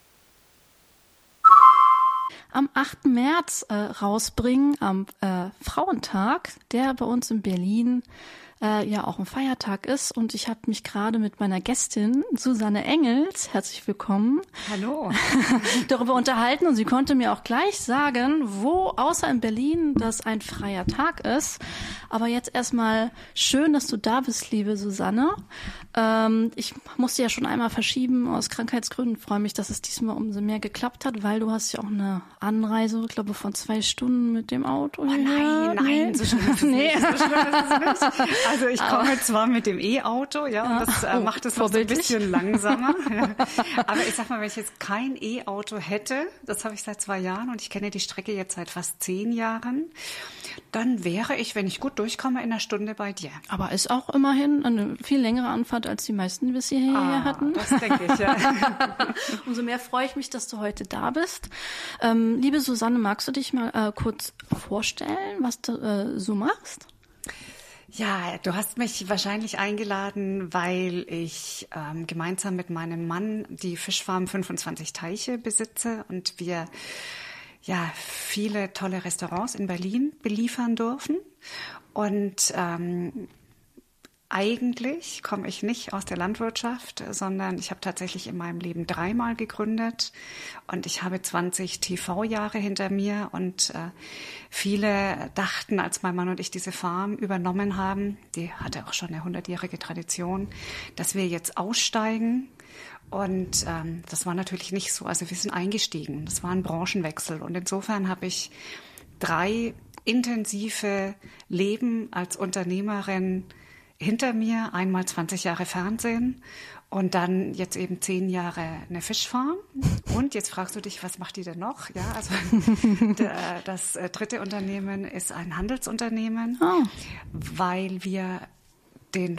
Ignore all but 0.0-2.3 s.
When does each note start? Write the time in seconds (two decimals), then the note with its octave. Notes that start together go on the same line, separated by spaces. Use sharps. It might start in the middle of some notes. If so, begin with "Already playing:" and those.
1.45 E6
1.50 C#6
1.55 D6
1.61 C6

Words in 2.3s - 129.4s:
am 8. März äh, rausbringen, am äh, Frauentag, der bei uns in Berlin äh, ja auch ein Feiertag ist. Und ich habe mich gerade mit meiner Gästin Susanne Engels, herzlich willkommen, hallo, darüber unterhalten. Und sie konnte mir auch gleich sagen, wo außer in Berlin das ein freier Tag ist. Aber jetzt erstmal schön, dass du da bist, liebe Susanne. Ähm, ich musste ja schon einmal verschieben aus Krankheitsgründen. Freue mich, dass es diesmal umso mehr geklappt hat, weil du hast ja auch eine Anreise, ich glaube, von zwei Stunden mit dem Auto. Oh nein, nein, nee. so schlimm ist es nee. nicht. So schlimm ist es nicht. Also ich komme zwar mit dem E-Auto, ja, und das äh, oh, macht es noch so ein bisschen langsamer. Aber ich sag mal, wenn ich jetzt kein E-Auto hätte, das habe ich seit zwei Jahren und ich kenne die Strecke jetzt seit fast zehn Jahren, dann wäre ich, wenn ich gut durchkomme, in einer Stunde bei dir. Aber ist auch immerhin eine viel längere Anfahrt, als die meisten bis hierher ah, hatten. Das denke ich, ja. Umso mehr freue ich mich, dass du heute da bist. Ähm, liebe Susanne, magst du dich mal äh, kurz vorstellen, was du äh, so machst? Ja, du hast mich wahrscheinlich eingeladen, weil ich ähm, gemeinsam mit meinem Mann die Fischfarm 25 Teiche besitze und wir ja viele tolle Restaurants in Berlin beliefern dürfen. Und ähm, eigentlich komme ich nicht aus der Landwirtschaft, sondern ich habe tatsächlich in meinem Leben dreimal gegründet und ich habe 20 TV-Jahre hinter mir und äh, viele dachten, als mein Mann und ich diese Farm übernommen haben, die hatte auch schon eine hundertjährige Tradition, dass wir jetzt aussteigen und ähm, das war natürlich nicht so. Also wir sind eingestiegen. Das war ein Branchenwechsel. Und insofern habe ich drei intensive Leben als Unternehmerin hinter mir. Einmal 20 Jahre Fernsehen und dann jetzt eben zehn Jahre eine Fischfarm. Und jetzt fragst du dich, was macht die denn noch? Ja, also das äh, dritte Unternehmen ist ein Handelsunternehmen, oh. weil wir den